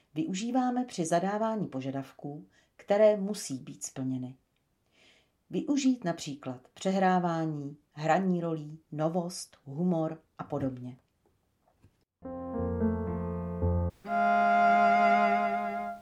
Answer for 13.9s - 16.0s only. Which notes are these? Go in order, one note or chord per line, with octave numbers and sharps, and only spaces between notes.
G#3 F5